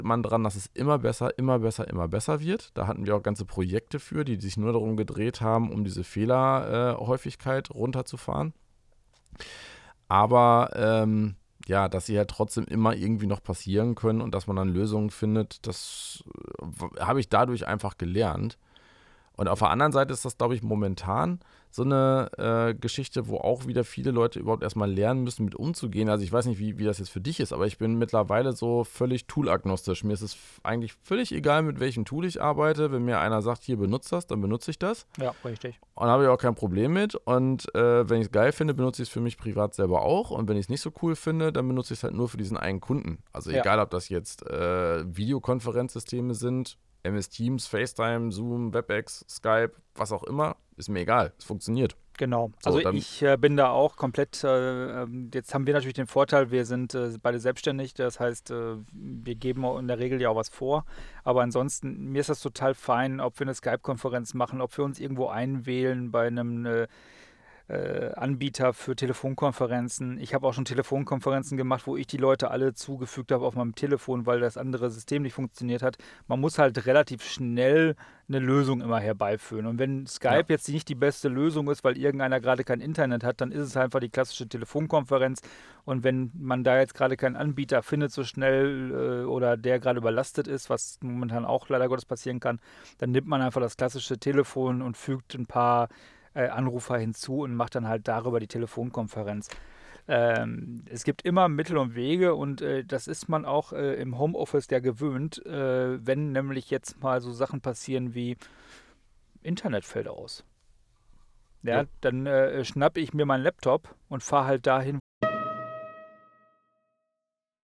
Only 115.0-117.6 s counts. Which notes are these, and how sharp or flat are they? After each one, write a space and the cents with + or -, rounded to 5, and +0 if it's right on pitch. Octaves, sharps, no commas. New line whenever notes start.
D#5 +40